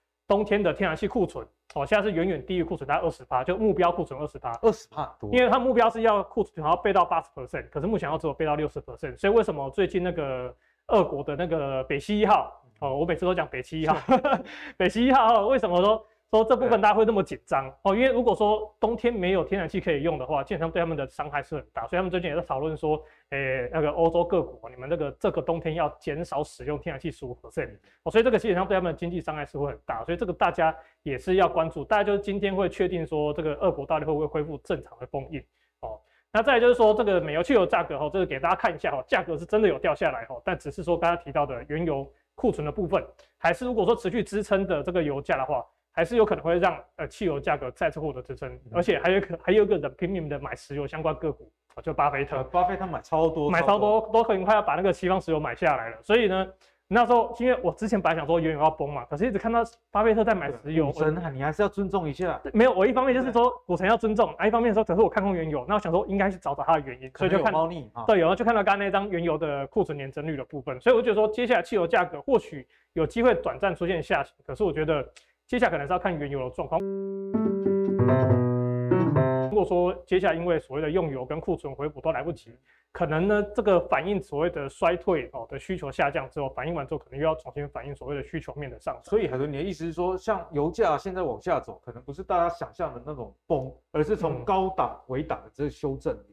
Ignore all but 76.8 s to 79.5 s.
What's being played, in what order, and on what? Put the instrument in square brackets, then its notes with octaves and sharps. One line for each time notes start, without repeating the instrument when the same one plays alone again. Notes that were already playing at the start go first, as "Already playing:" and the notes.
Already playing: [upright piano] G3
A3
G3
G3
G3
B2
C3
C3
B2
F#3
E3
D3
C3